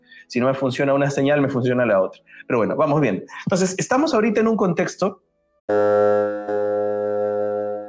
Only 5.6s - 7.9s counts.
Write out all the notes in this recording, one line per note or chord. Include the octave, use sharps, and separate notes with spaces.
G#2
G#2